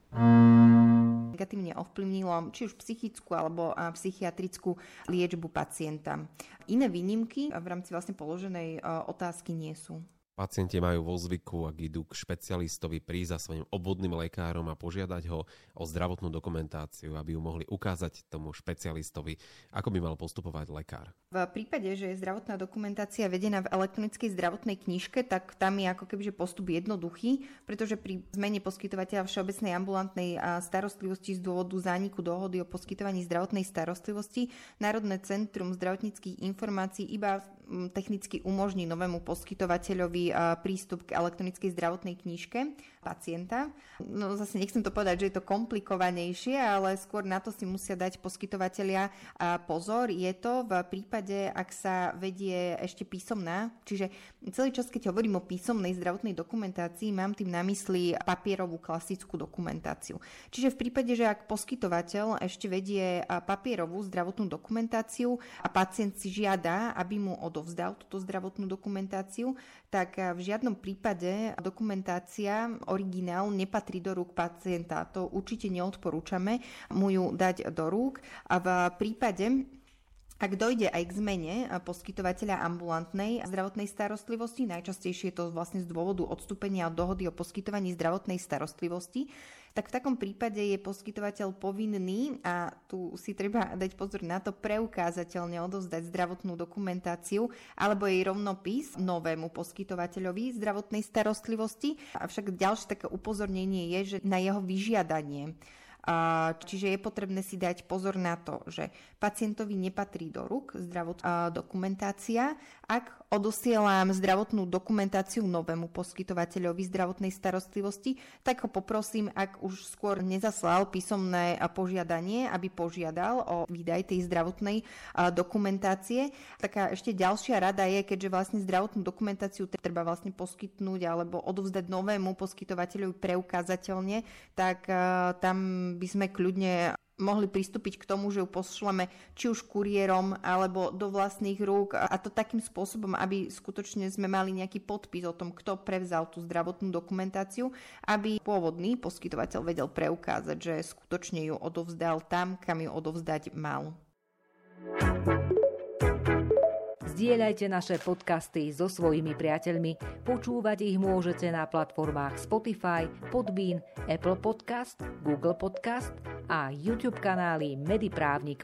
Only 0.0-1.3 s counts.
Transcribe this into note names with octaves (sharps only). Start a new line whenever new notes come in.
A#2 A#3